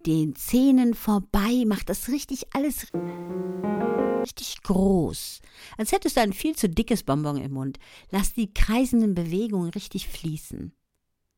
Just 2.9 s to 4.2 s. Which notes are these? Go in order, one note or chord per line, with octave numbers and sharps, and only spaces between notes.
F3
F#3
G#3
G#3
A#3
C4